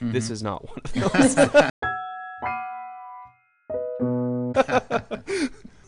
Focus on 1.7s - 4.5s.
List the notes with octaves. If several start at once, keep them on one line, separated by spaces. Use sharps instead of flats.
F#5 E6 G#6
F#5 B5 D6 F6 C7 D#7
B4 D#5
B2 B3